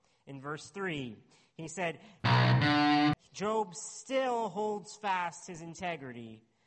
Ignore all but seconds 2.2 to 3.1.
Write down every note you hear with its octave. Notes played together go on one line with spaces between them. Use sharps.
B1
D3